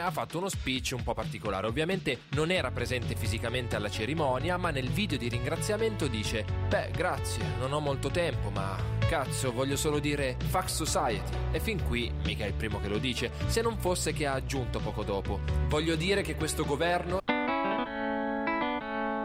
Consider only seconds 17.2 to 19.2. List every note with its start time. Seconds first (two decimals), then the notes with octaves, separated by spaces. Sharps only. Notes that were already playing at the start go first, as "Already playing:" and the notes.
17.29 B3 D4
17.48 C#4 E4
17.64 G3
17.71 A3
17.78 B3
17.86 A3 C#4
18.47 E4
18.61 B3 D4
18.81 A3 C#4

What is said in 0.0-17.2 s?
ha fatto uno speech un po' particolare. Ovviamente non era presente fisicamente alla cerimonia, ma nel video di ringraziamento dice: Beh, grazie, non ho molto tempo, ma cazzo, voglio solo dire Fuck Society. E fin qui mica è il primo che lo dice, se non fosse che ha aggiunto poco dopo. Voglio dire che questo governo